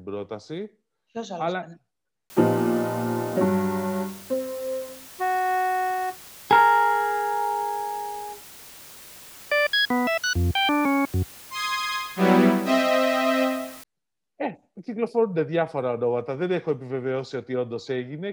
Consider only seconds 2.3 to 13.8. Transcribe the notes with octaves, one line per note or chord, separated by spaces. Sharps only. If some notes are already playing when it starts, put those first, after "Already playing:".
A#2 F3 B3 D#4 G4
G2 F#3
C4
F#4
G#4 A#4
D5
G#6
B3
E5
F#6
F2
G5
D4
C#4
F#2
C6 D#6 G#6
F#3 G3 B3 E4
C4 D#5 E5